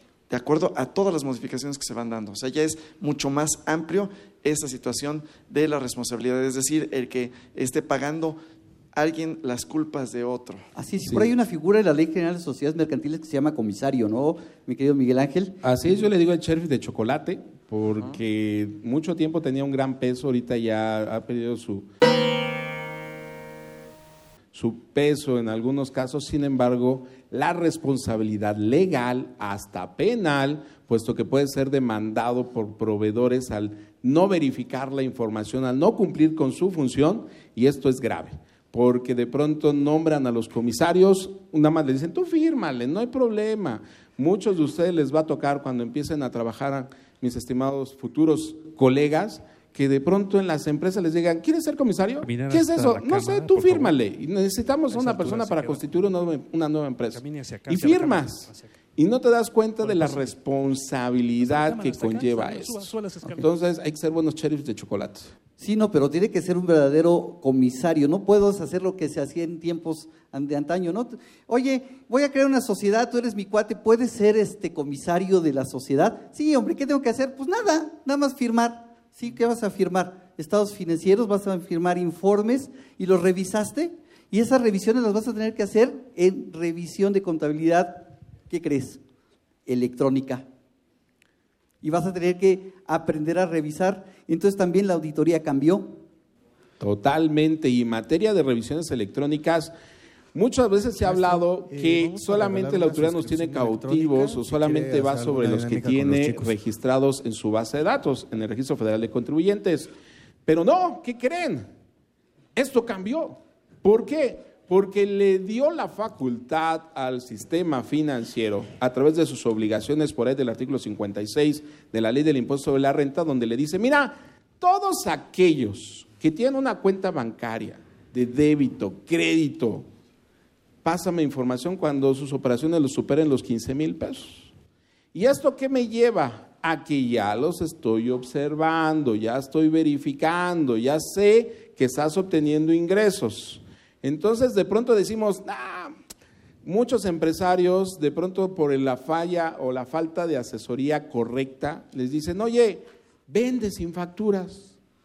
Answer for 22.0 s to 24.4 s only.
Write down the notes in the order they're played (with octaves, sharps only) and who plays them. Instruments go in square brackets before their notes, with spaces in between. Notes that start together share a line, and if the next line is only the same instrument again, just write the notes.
[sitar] D#3 [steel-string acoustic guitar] A#3 C4 A#4 [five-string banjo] B4